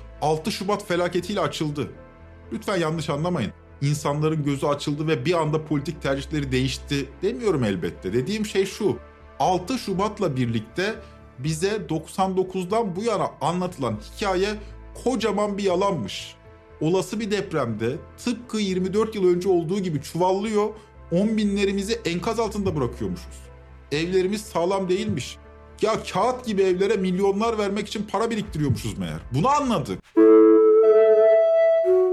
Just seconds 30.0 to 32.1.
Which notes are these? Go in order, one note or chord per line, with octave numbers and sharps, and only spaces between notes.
E4 A4
E5
F#4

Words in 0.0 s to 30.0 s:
6 Şubat felaketiyle açıldı. Lütfen yanlış anlamayın. İnsanların gözü açıldı ve bir anda politik tercihleri değişti demiyorum elbette. Dediğim şey şu. 6 Şubat'la birlikte bize 99'dan bu yana anlatılan hikaye kocaman bir yalanmış. Olası bir depremde tıpkı 24 yıl önce olduğu gibi çuvallıyor, 10 binlerimizi enkaz altında bırakıyormuşuz. Evlerimiz sağlam değilmiş. Ya kağıt gibi evlere milyonlar vermek için para biriktiriyormuşuz meğer. Bunu anladık.